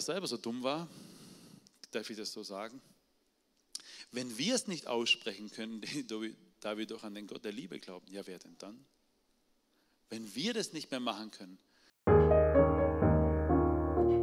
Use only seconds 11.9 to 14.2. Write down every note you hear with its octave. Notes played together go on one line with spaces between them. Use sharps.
D#2 G#4
D#5
D#3 C#4 C#5
C#5
D#2 D#4
D#3 C#4 F4
A#2 F4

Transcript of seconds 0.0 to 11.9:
selber so dumm war, darf ich das so sagen, wenn wir es nicht aussprechen können, da wir doch an den Gott der Liebe glauben, ja, wer denn dann? Wenn wir das nicht mehr machen können.